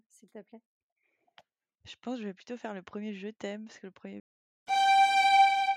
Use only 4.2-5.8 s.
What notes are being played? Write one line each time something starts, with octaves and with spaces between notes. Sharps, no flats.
G5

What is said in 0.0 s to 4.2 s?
s'il te plaît? Je pense que je vais plutôt faire le premier je t'aime, parce que le premier